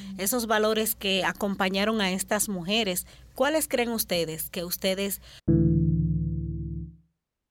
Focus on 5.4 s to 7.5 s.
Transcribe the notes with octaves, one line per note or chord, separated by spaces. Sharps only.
C#2 A2 D3 E3